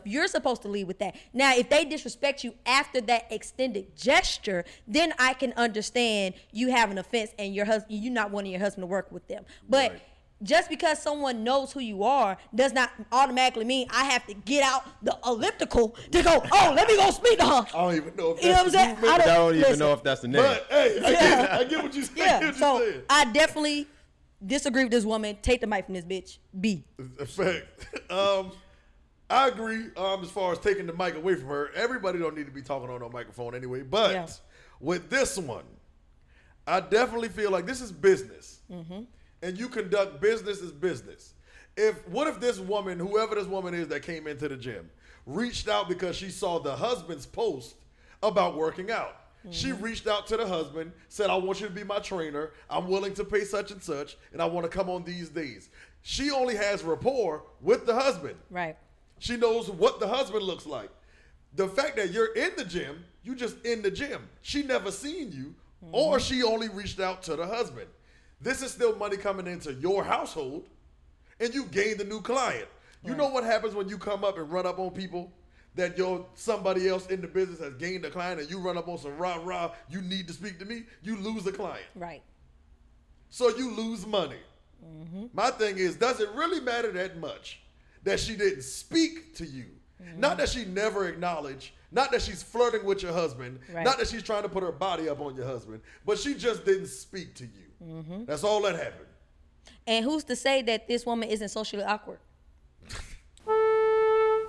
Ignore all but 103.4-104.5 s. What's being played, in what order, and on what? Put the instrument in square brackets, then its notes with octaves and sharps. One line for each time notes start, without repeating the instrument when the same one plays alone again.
[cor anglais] A4